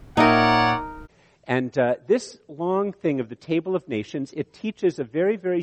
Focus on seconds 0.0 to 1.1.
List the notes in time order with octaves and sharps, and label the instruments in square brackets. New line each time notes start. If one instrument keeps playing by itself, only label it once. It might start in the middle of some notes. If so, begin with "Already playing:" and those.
[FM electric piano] A#2 E5 G5 [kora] D#4 A#4 [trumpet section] C#5 D5 F#5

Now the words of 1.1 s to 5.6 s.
And uh, this long thing of the Table of Nations, it teaches a very, very